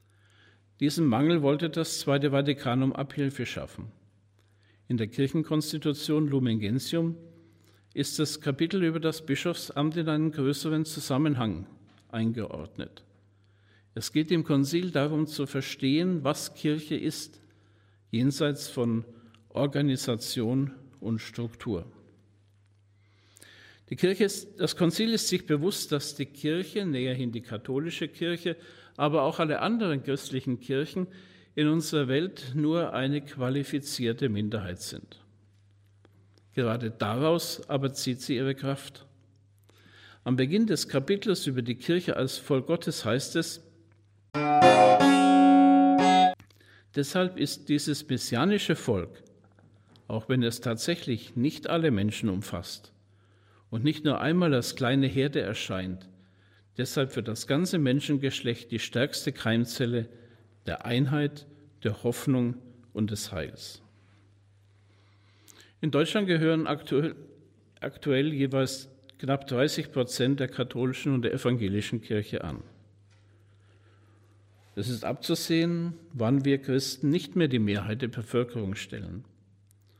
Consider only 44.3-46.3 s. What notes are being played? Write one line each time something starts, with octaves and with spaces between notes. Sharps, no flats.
D3
G#2 C3 F4
F#3 C#4
F#3 G#4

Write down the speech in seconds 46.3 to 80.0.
deshalb ist dieses messianische Volk, auch wenn es tatsächlich nicht alle Menschen umfasst und nicht nur einmal als kleine Herde erscheint, deshalb für das ganze Menschengeschlecht die stärkste Keimzelle der Einheit, der Hoffnung und des Heils. In Deutschland gehören aktuell, aktuell jeweils knapp 30 Prozent der katholischen und der evangelischen Kirche an. Es ist abzusehen, wann wir Christen nicht mehr die Mehrheit der Bevölkerung stellen.